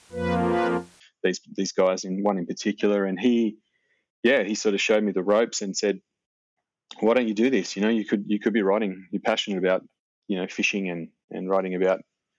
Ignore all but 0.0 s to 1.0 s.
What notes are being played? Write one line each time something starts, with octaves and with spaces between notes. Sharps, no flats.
F2 F3 A#3 B4
B4